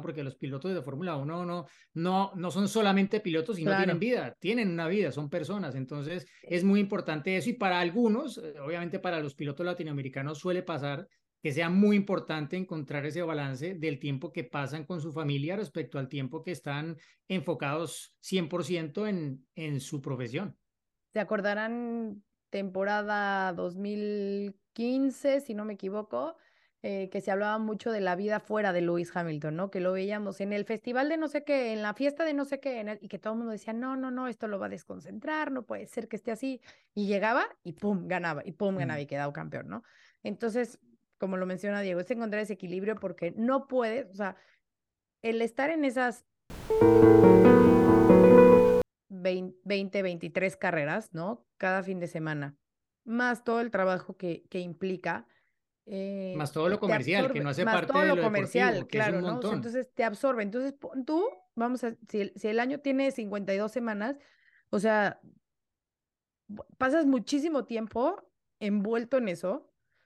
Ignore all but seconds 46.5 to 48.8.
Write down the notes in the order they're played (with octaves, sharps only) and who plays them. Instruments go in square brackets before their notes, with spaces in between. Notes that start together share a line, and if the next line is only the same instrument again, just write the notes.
[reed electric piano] A4
[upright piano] A2 [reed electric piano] A#4
[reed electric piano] A4
[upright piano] A2
[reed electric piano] G#4
[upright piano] F#3 [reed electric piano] A#4
[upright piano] B3
A2
A2
[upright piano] F#3 [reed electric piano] B4
[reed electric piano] B4
[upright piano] B3 [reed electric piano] A#4
[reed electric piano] B4
[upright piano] A4 [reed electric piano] B4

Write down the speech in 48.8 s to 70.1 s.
20, 23 carreras, ¿no? Cada fin de semana, más todo el trabajo que, que implica. Eh, más todo lo comercial, que no hace parte todo de lo, comercial, claro, ¿no? entonces te absorbe. Entonces tú, vamos a, si el, si el año tiene 52 semanas, o sea, pasas muchísimo tiempo envuelto en eso